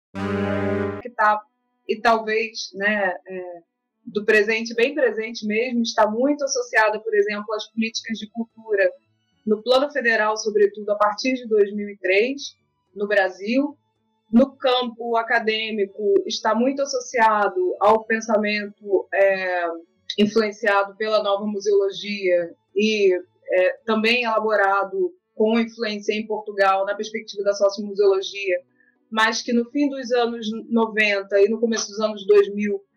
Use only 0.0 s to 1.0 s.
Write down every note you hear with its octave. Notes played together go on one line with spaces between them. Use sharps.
G2 G3 G#3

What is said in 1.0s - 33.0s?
que está, e talvez, né, é, do presente, bem presente mesmo, está muito associada, por exemplo, às políticas de cultura no plano federal, sobretudo a partir de 2003, no Brasil, no campo acadêmico está muito associado ao pensamento é, influenciado pela nova museologia e é, também elaborado com influência em Portugal na perspectiva da sociomuseologia, mas que no fim dos anos 90 e no começo dos anos 2000,